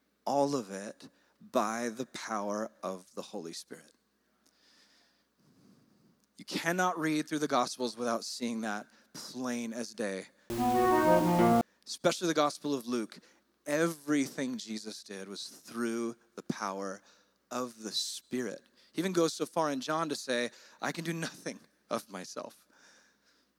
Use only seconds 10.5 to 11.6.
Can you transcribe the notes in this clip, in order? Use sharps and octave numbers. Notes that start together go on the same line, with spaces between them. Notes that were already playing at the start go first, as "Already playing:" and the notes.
Already playing: A#2
B3
F#4
D#4
F3
F3
A#2 A#3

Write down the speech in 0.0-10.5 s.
all of it by the power of the Holy Spirit. You cannot read through the Gospels without seeing that plain as day,